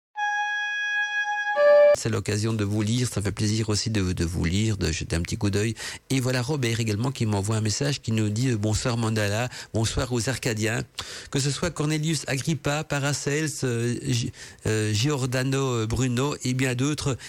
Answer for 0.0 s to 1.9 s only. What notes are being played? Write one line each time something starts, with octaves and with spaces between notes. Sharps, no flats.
G#5
D5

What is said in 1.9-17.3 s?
C'est l'occasion de vous lire. Ça fait plaisir aussi de, de vous lire, de jeter un petit coup d'œil. Et voilà Robert également qui m'envoie un message qui nous dit bonsoir Mandala, bonsoir aux Arcadiens, que ce soit Cornelius Agrippa, Paracels, Giordano Bruno et bien d'autres.